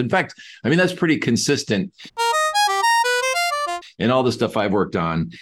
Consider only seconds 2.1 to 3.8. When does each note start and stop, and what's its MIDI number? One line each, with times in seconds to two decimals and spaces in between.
2.18 2.29 70
2.32 2.48 75
2.54 2.65 80
2.68 2.78 67
2.82 3.01 82
3.04 3.22 71
3.22 3.32 72
3.34 3.49 77
3.51 3.65 74
3.67 3.76 65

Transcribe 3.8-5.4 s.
in all the stuff I've worked on.